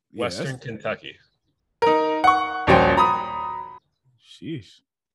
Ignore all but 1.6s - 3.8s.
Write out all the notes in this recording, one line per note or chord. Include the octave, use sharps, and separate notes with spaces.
D#4 A#4
F#5 C#6
D#1 A#1 C#4 F#4 C5 G5
A#5 B5 D#6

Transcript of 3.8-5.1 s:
Sheesh.